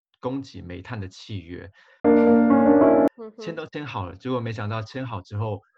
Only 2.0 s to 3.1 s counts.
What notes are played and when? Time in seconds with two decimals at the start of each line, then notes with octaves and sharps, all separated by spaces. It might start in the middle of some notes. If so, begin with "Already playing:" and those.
2.04 A#3 D4
2.27 A#3
2.50 C#4
2.66 A#3 D4
2.81 C#4 E4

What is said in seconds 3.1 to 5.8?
签都签好了，结果没想到签好之后，